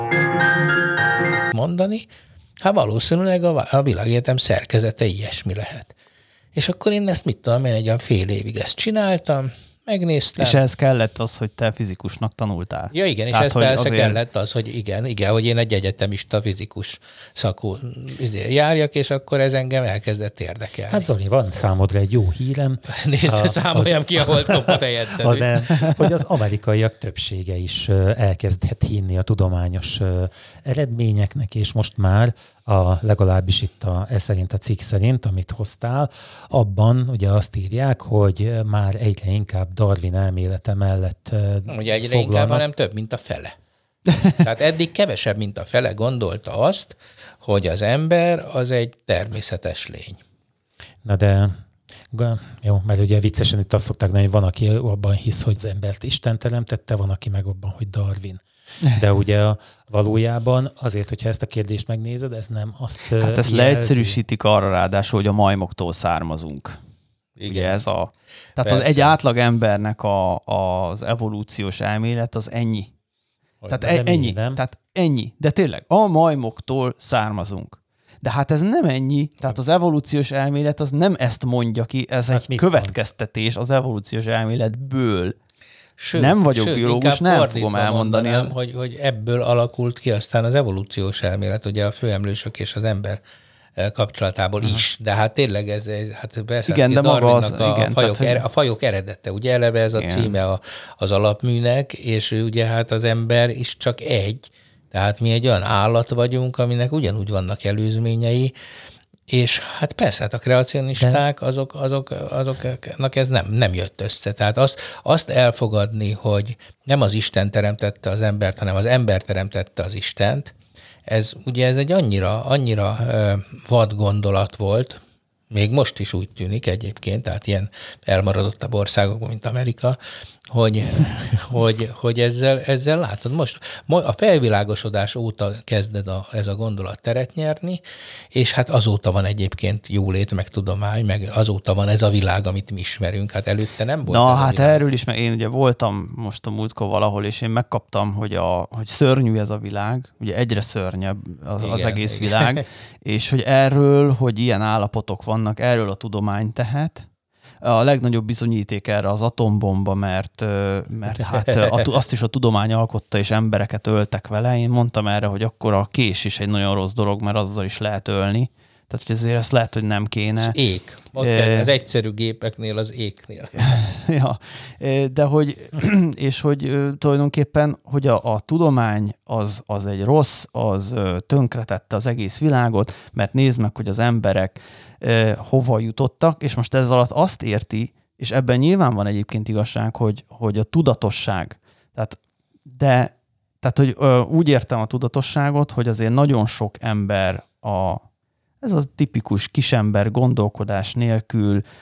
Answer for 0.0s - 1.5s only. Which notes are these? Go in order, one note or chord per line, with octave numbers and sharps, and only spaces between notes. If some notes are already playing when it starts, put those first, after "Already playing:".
Already playing: A#2
F3 G#6 C7
F3
G6 A#6
F3
F6 G#6
F3
A#2 G6 A#6
F3
C7
A#6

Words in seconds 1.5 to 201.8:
mondani, Hát valószínűleg a, a világegyetem szerkezete ilyesmi lehet. És akkor én ezt mit tudom, én egy olyan fél évig ezt csináltam, megnéztem. És ez kellett az, hogy te fizikusnak tanultál. Ja igen, Tehát, és ez persze azért... kellett az, hogy igen, igen, hogy én egy egyetemista fizikus szakú izé, járjak, és akkor ez engem elkezdett érdekelni. Hát Zoli, van számodra egy jó hírem. Nézd, számoljam az... ki a holdkopot helyettem. Hogy az amerikaiak többsége is elkezdett hinni a tudományos eredményeknek, és most már a, legalábbis itt a, ez szerint a cikk szerint, amit hoztál, abban ugye azt írják, hogy már egyre inkább Darwin elmélete mellett Ugye egyre foglalnak. inkább, hanem több, mint a fele. Tehát eddig kevesebb, mint a fele gondolta azt, hogy az ember az egy természetes lény. Na de jó, mert ugye viccesen itt azt szokták hogy van, aki abban hisz, hogy az embert Isten teremtette, van, aki meg abban, hogy Darwin. De ugye valójában azért, hogyha ezt a kérdést megnézed, ez nem azt Hát ezt jelzi. leegyszerűsítik arra ráadásul, hogy a majmoktól származunk. Igen. Ugye ez a... Tehát az egy átlag embernek a, az evolúciós elmélet az ennyi. Tehát e, ennyi, nem? tehát ennyi. De tényleg, a majmoktól származunk. De hát ez nem ennyi, tehát az evolúciós elmélet az nem ezt mondja ki, ez hát egy következtetés van? az evolúciós elméletből. Sőt, nem vagyok sőt, biológus, nem fogom elmondani. Mondanám, hogy, hogy ebből alakult ki aztán az evolúciós elmélet, ugye a főemlősök és az ember eh, kapcsolatából uh-huh. is. De hát tényleg ez, ez hát persze, igen, de maga az, a, igen, fajok, tehát, er, a fajok eredete, ugye eleve ez a igen. címe a, az alapműnek, és ugye hát az ember is csak egy, tehát mi egy olyan állat vagyunk, aminek ugyanúgy vannak előzményei, és hát persze, hát a kreacionisták, azok, azok, azoknak ez nem, nem jött össze. Tehát azt, azt elfogadni, hogy nem az Isten teremtette az embert, hanem az ember teremtette az Istent, ez ugye ez egy annyira, annyira vad gondolat volt, még most is úgy tűnik egyébként, tehát ilyen elmaradottabb országokban, mint Amerika, hogy, hogy, hogy ezzel, ezzel látod, most a felvilágosodás óta kezded a, ez a gondolat teret nyerni, és hát azóta van egyébként jólét, meg tudomány, meg azóta van ez a világ, amit mi ismerünk, hát előtte nem volt Na, hát erről is, mert én ugye voltam most a múltkor valahol, és én megkaptam, hogy, a, hogy szörnyű ez a világ, ugye egyre szörnyebb az, igen, az egész igen. világ, és hogy erről, hogy ilyen állapotok vannak, erről a tudomány tehet, a legnagyobb bizonyíték erre az atombomba, mert, mert hát azt is a tudomány alkotta, és embereket öltek vele. Én mondtam erre, hogy akkor a kés is egy nagyon rossz dolog, mert azzal is lehet ölni. Tehát hogy ezért ezt lehet, hogy nem kéne. Az ég. Ott e... az egyszerű gépeknél, az égnél. ja, de hogy, és hogy tulajdonképpen, hogy a, a tudomány az, az egy rossz, az tönkretette az egész világot, mert nézd meg, hogy az emberek hova jutottak, és most ez alatt azt érti, és ebben nyilván van egyébként igazság, hogy, hogy a tudatosság, tehát, de tehát, hogy ö, úgy értem a tudatosságot, hogy azért nagyon sok ember a, ez a tipikus kisember gondolkodás nélkül,